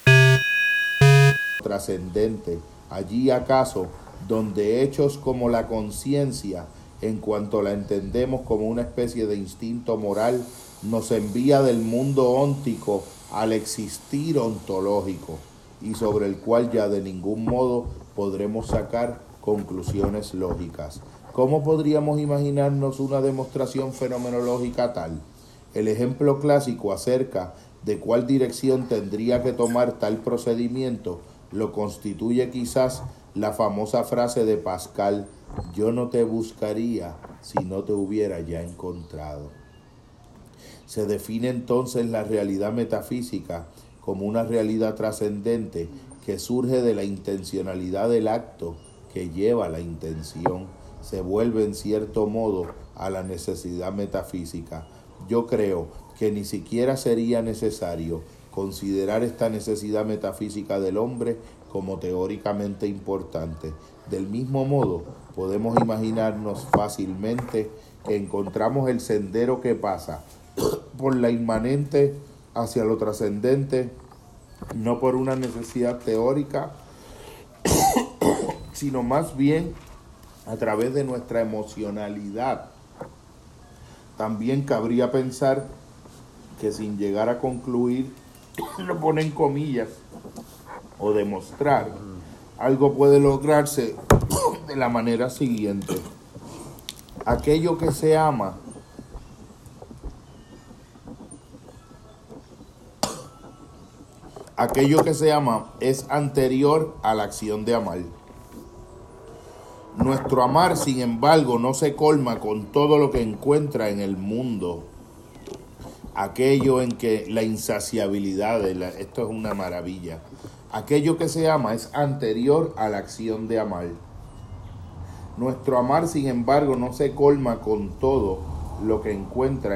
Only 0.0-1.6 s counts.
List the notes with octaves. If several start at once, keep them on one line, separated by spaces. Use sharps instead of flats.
C3 G#6 D#7 F#7
C#3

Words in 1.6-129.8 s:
trascendente, allí acaso donde hechos como la conciencia, en cuanto la entendemos como una especie de instinto moral, nos envía del mundo óntico al existir ontológico y sobre el cual ya de ningún modo podremos sacar conclusiones lógicas. ¿Cómo podríamos imaginarnos una demostración fenomenológica tal? El ejemplo clásico acerca de cuál dirección tendría que tomar tal procedimiento lo constituye quizás la famosa frase de Pascal, yo no te buscaría si no te hubiera ya encontrado. Se define entonces la realidad metafísica como una realidad trascendente que surge de la intencionalidad del acto que lleva la intención se vuelve en cierto modo a la necesidad metafísica. Yo creo que ni siquiera sería necesario considerar esta necesidad metafísica del hombre como teóricamente importante. Del mismo modo, podemos imaginarnos fácilmente que encontramos el sendero que pasa por la inmanente hacia lo trascendente, no por una necesidad teórica, sino más bien a través de nuestra emocionalidad. También cabría pensar que sin llegar a concluir, lo ponen comillas, o demostrar, algo puede lograrse de la manera siguiente. Aquello que se ama aquello que se ama es anterior a la acción de amar. Nuestro amar, sin embargo, no se colma con todo lo que encuentra en el mundo. Aquello en que la insaciabilidad, esto es una maravilla. Aquello que se ama es anterior a la acción de amar. Nuestro amar, sin embargo, no se colma con todo lo que encuentra